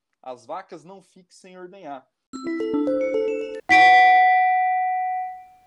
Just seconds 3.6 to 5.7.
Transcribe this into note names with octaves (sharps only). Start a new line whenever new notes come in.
F#5 B6 D7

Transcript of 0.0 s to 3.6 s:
As vacas não fiquem sem ordenhar.